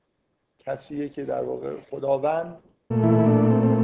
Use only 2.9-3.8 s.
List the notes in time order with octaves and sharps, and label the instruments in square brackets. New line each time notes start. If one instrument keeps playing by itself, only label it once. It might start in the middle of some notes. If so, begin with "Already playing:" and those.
Already playing: [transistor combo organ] A#2 A3
E3 E4
E4
D4
C4
C4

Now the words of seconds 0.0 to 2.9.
کسیه که در واقع خداوند